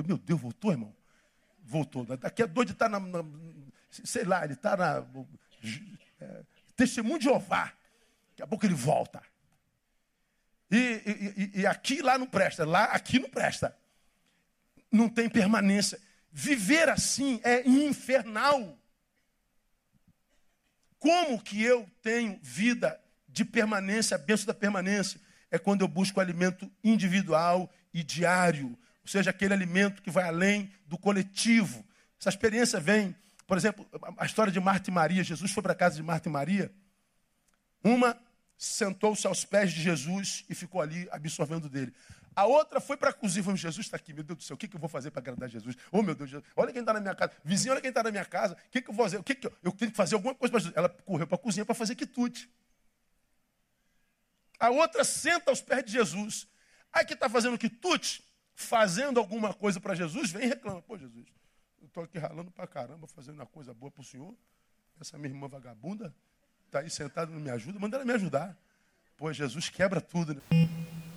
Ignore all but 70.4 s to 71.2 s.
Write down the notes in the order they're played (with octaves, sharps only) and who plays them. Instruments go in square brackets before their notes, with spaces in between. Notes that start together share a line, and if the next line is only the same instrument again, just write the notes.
[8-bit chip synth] E3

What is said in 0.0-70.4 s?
Meu Deus, voltou, irmão? Voltou. Daqui a dois ele está na, na, Sei lá, ele está na. É, testemunho de Jeová. Daqui a pouco ele volta. E, e, e aqui lá não presta, lá aqui não presta. Não tem permanência. Viver assim é infernal. Como que eu tenho vida de permanência, a benção da permanência? É quando eu busco alimento individual e diário, ou seja, aquele alimento que vai além do coletivo. Essa experiência vem, por exemplo, a história de Marta e Maria. Jesus foi para a casa de Marta e Maria. Uma sentou-se aos pés de Jesus e ficou ali absorvendo dele. A outra foi para a cozinha. Falou, Jesus está aqui, meu Deus do céu, o que, que eu vou fazer para agradar Jesus? Oh, meu Deus, olha quem está na minha casa. Vizinho, olha quem está na minha casa. O que, que eu vou fazer? O que, que eu, eu tenho que fazer alguma coisa para Jesus? Ela correu para a cozinha para fazer quitute. A outra senta aos pés de Jesus. Aí que está fazendo quitute, fazendo alguma coisa para Jesus, vem e reclama. Pô, Jesus, eu estou aqui ralando para caramba, fazendo uma coisa boa para o Senhor. Essa minha irmã vagabunda está aí sentada, não me ajuda, manda ela me ajudar. Pô, Jesus quebra tudo, né?